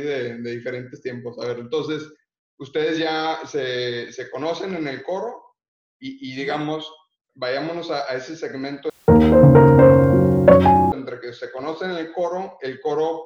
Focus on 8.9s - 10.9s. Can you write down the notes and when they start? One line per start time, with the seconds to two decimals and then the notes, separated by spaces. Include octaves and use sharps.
9.08 D#2 A#4
9.32 C5
9.43 C#3
9.55 A#4
9.78 C#4 C5
10.13 F#3
10.48 F#2 C#5
10.65 G#5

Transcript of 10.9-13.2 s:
entre que se conocen el coro, el coro,